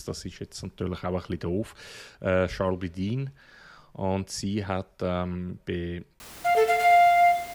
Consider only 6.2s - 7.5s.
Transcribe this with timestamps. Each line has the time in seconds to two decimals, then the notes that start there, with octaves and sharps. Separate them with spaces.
6.44 F5
6.56 A4
6.68 F5
6.79 F5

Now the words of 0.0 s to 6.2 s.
Das ist jetzt natürlich auch ein bisschen doof. Äh, Charles B. Dean. Und sie hat ähm, bei